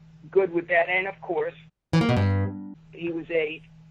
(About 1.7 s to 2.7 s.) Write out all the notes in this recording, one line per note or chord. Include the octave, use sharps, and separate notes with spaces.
E3
A#3
B2
G2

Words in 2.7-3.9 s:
he was a